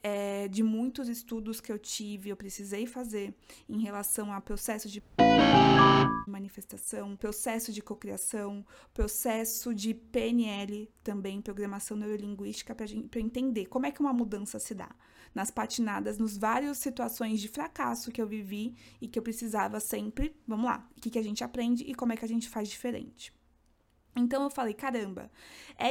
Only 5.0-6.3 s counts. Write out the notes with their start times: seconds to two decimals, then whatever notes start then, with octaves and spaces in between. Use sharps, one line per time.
5.20 A1 B4 F5
5.39 D#4 C#5
5.53 C#3 G4 G#5
5.77 B5 D6 G#6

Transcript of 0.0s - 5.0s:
é de muitos estudos que eu tive, eu precisei fazer em relação a processo de